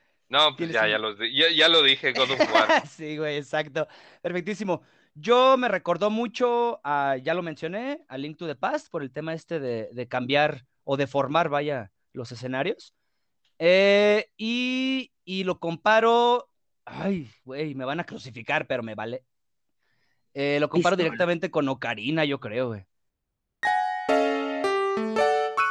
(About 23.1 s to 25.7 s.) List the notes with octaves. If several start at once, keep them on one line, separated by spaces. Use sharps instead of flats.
F#5 G#5 A#6
C#4 A4 D#5 F5
G4
A3
A4 D5 F#5
C#6 E6 F#6 D#7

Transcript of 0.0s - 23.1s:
No, pues ¿Tienes ya, un- ya, los ya, ya lo dije, God of War. sí, güey, exacto. Perfectísimo. Yo me recordó mucho, a, ya lo mencioné, a Link to the Past por el tema este de, de cambiar o de formar, vaya, los escenarios. Eh, y, y lo comparo, ay, güey, me van a crucificar, pero me vale. Eh, lo comparo Pistola. directamente con Ocarina, yo creo, güey.